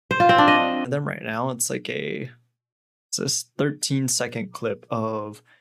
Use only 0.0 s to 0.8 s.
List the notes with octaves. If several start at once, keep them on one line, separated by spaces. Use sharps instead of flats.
C5
F4
C4
D4
D#5